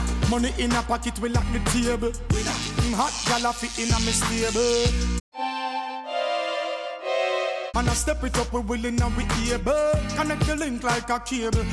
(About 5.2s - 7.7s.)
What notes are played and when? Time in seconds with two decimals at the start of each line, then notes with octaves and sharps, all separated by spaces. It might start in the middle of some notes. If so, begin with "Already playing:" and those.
5.37 C4 G5 A5
6.09 E4 C5 D5 D#5 F5
7.03 F#4 C5 C#5 D#5 E5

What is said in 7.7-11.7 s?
Man, I step it up, we willing and we able. Connect the link like a cable.